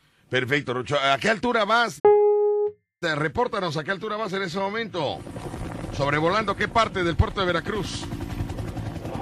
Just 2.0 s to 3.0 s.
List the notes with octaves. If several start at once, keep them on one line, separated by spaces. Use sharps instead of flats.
G#4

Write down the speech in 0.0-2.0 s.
Perfecto, Rucho. ¿A qué altura vas?